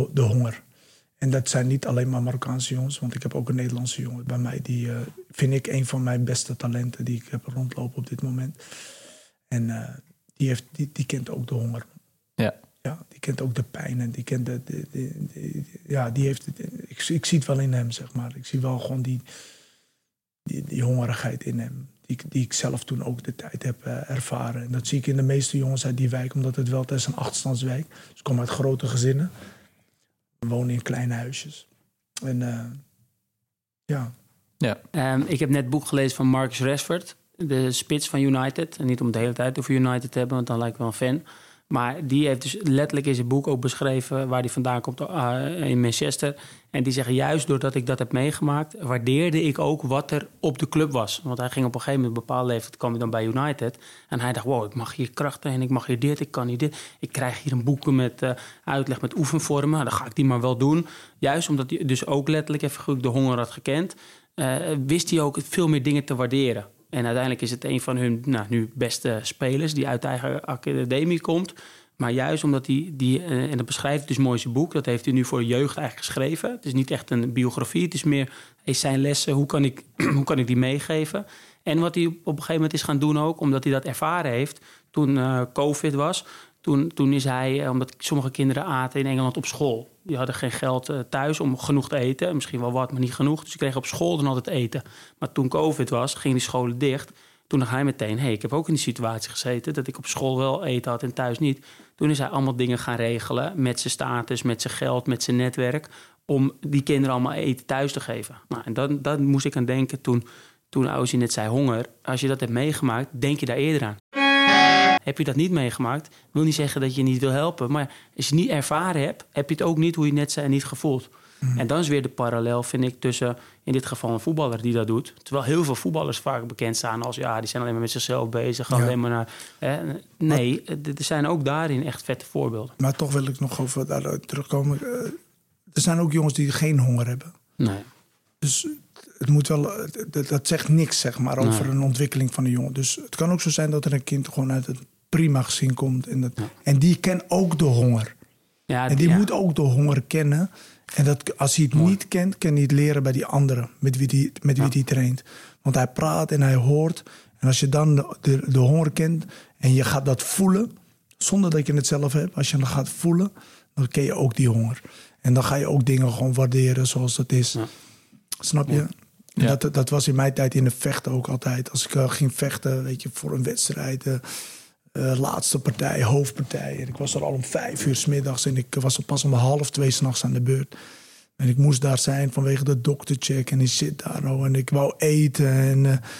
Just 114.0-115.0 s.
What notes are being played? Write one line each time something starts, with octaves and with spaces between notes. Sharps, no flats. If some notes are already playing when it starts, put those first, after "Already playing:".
C#4 G#5
G3 F#5